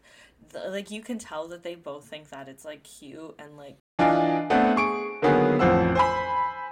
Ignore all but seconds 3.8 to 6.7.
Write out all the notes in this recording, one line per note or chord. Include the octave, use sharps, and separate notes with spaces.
E3 D4 F4 D5 D#5 G#5
A3 B3 C4 D4 F#5
G#4 C#6 D7
D3 D#3 F#3 A#3 B3 G#4
A1 F2 F3 C5 F#5 E6
C5 G#5 B5